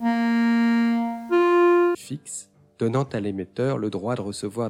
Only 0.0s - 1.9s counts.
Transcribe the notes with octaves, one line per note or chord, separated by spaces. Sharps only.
A#3
F4